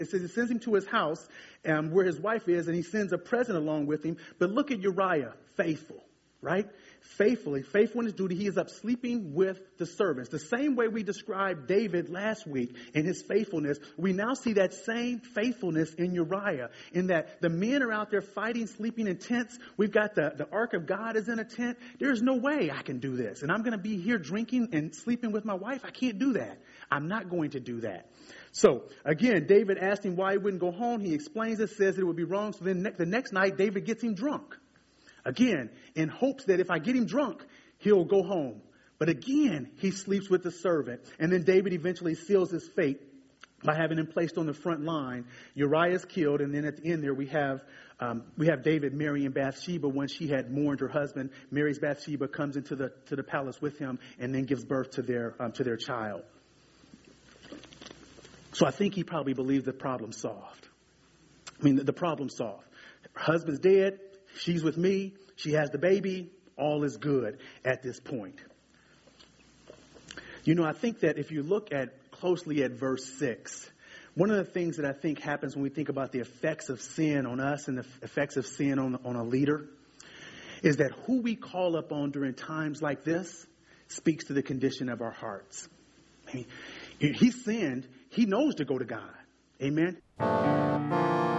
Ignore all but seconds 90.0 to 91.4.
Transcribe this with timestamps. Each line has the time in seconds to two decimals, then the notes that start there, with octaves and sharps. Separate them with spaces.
90.19 G2 A#2 F3 A3 D4
90.44 D3
90.90 E3 F3 A#3 F4